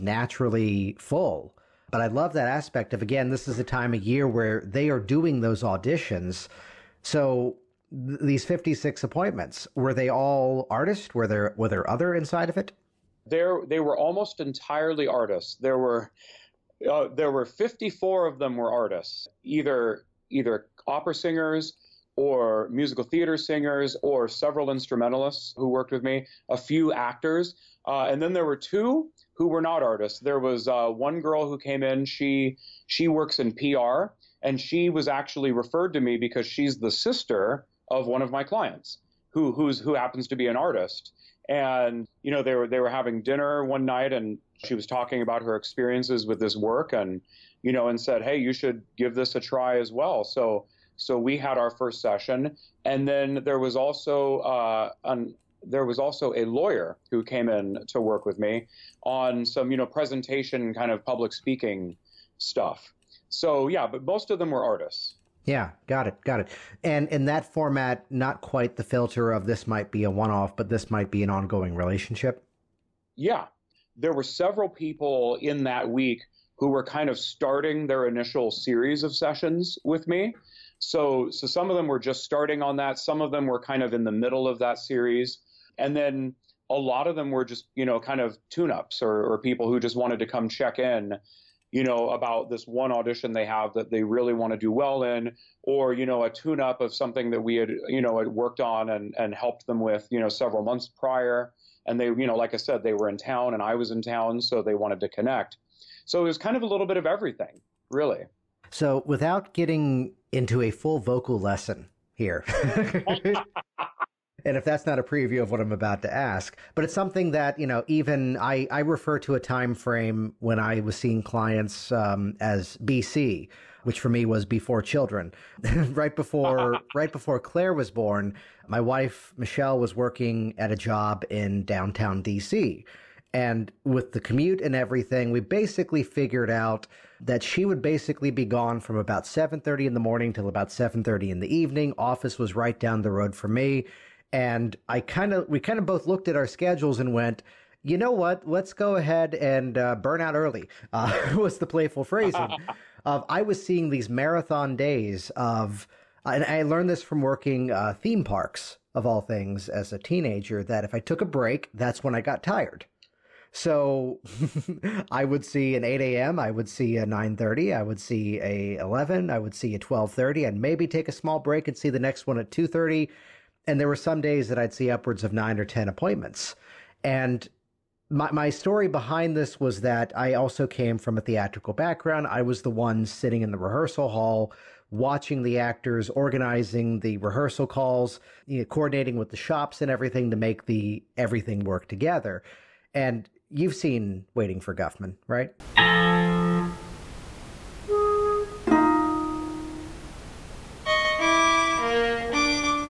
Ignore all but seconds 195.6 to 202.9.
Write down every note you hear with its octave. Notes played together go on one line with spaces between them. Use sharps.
F3 A4 G#5 A#5
G#4
D#4 F4
D#5 C#6
E4 D6
A#3
D4 D6